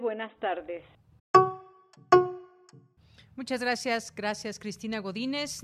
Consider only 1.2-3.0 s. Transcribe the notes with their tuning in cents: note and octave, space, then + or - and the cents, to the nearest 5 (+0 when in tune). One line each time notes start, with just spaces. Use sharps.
F#4 +30
F#4 -30